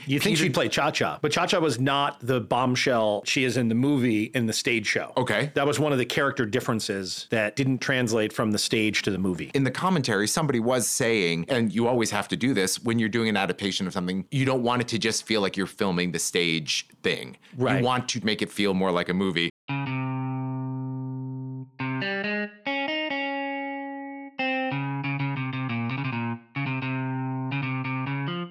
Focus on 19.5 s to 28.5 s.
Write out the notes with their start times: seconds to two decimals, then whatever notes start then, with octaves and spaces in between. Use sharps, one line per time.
19.69 C#3
19.87 C3
21.80 C3
22.01 G3
22.24 G#3
22.67 C#4
22.88 D#4
23.10 C#4
24.39 C4
24.72 C#3
25.04 C#3
25.20 C#3
25.37 C3
25.53 C3
25.69 A#2
25.91 C3
25.98 C#3
26.05 C3
26.13 A#2
26.56 C#3
26.66 C3
26.82 C3
27.52 C#3
27.63 C3
27.85 C3
28.07 C#3
28.28 F3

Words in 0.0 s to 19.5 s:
You think Peter- she'd play Cha Cha, but Cha Cha was not the bombshell she is in the movie in the stage show. Okay. That was one of the character differences that didn't translate from the stage to the movie. in the commentary, somebody was saying, and you always have to do this when you're doing an adaptation of something, you don't want it to just feel like you're filming the stage thing. Right. You want to make it feel more like a movie.